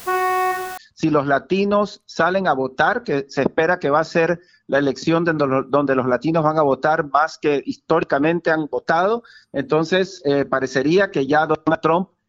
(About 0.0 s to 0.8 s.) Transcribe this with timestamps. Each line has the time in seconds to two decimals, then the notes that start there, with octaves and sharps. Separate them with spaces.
0.07 F#4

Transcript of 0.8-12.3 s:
si los latinos salen a votar, que se espera que va a ser la elección donde los, latinos van a votar más que históricamente han votado, entonces eh, parecería que ya Donald Trump